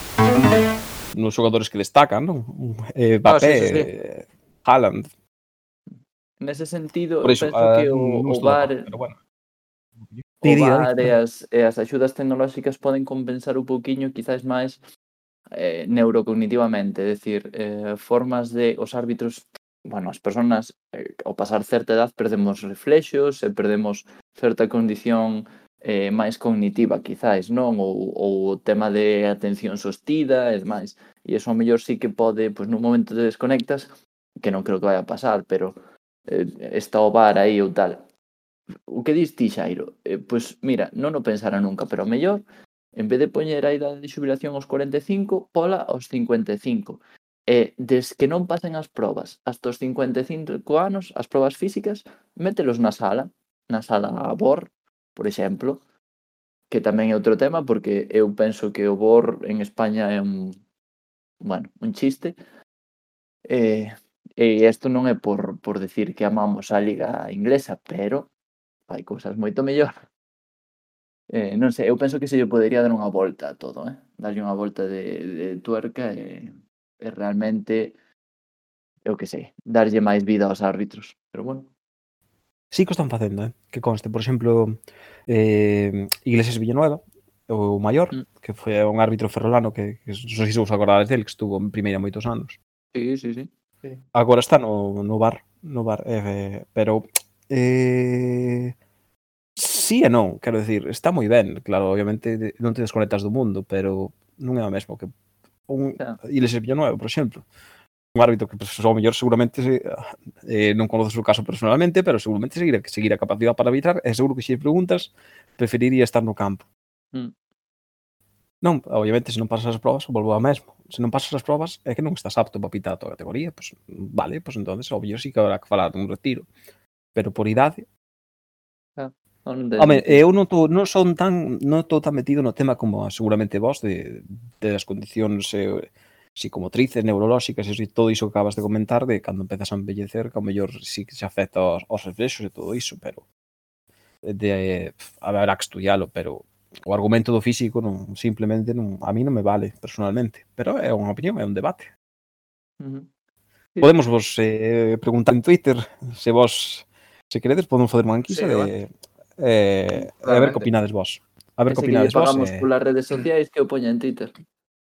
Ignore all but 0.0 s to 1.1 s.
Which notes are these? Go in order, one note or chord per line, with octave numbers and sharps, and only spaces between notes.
A2
B3
C3
G#2
A3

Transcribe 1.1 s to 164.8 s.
nos xogadores que destacan, non? Eh, Mbappé, no, sí, sí, sí. Eh, Haaland. Nese sentido, Por eu penso a, que eh, o, o VAR... Pero bueno. O VAR e as, e as axudas tecnolóxicas poden compensar un pouquiño, quizás máis, eh, neurocognitivamente, é dicir, eh, formas de os árbitros, bueno, as persoas eh, ao pasar certa edad perdemos reflexos e perdemos certa condición eh, máis cognitiva, quizáis, non? Ou, ou o tema de atención sostida e demais. E eso ao mellor sí que pode, pois nun momento te desconectas, que non creo que vai a pasar, pero eh, está o bar aí ou tal. O que dis ti, Xairo? Eh, pois mira, non o pensara nunca, pero ao mellor En vez de poñer a idade de xubilación aos 45, pola aos 55. E des que non pasen as probas hasta os 55 anos, as probas físicas, mételos na sala, na sala a BOR, por exemplo, que tamén é outro tema, porque eu penso que o BOR en España é un, bueno, un chiste, e, e isto non é por, por decir que amamos a liga inglesa, pero hai cousas moito mellor. Eh, non sei, eu penso que se lle podería dar unha volta a todo, eh? Darlle unha volta de, de tuerca e, e realmente eu que sei, darlle máis vida aos árbitros, pero bueno. Sí que o están facendo, eh? que conste, por exemplo, eh, Iglesias Villanueva, o maior, mm. que foi un árbitro ferrolano que, que non sei se vos acordades del, que estuvo en primeira moitos anos. Sí, sí, sí. sí. Agora está no, no bar, no bar, eh, eh pero eh, sí e non, quero decir, está moi ben, claro, obviamente non te desconectas do mundo, pero non é o mesmo que un claro. Iles Villanueva, por exemplo un árbitro que pues, ao mellor seguramente se, eh, non conoces o caso personalmente, pero seguramente seguirá seguirá capacidade para arbitrar e seguro que se preguntas preferiría estar no campo. Mm. Non, obviamente, se non pasas as probas, volvo a mesmo. Se non pasas as probas, é que non estás apto para pitar a tua categoría, pois, pues, vale, pois pues, entonces, obvio, sí que habrá que falar dun retiro. Pero por idade, onde... Home, eu non, tô, non son tan non estou tan metido no tema como seguramente vos de, de las condicións eh, psicomotrices, neurolóxicas e todo iso que acabas de comentar de cando empezas a envellecer, que ao mellor sí que se afecta aos, aos reflexos e todo iso, pero de, haberá que estudialo, pero o argumento do físico non, simplemente non, a mí non me vale personalmente, pero é unha opinión, é un debate. Uh -huh. Sí. Podemos vos eh, preguntar en Twitter se vos se queredes podemos fazer unha enquisa sí, de, eh, a ver Claramente. opinades vos. A ver que Ese que opinades vos. pagamos Eh, polas redes sociais que o poña en Twitter.